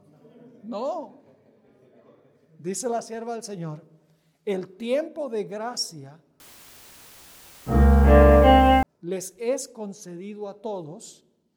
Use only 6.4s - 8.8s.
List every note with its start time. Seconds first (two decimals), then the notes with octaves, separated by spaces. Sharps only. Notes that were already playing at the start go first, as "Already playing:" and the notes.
7.68 C#2 A#3
8.05 D3
8.43 C4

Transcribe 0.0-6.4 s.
No, Dice la sierva del Señor, el tiempo de gracia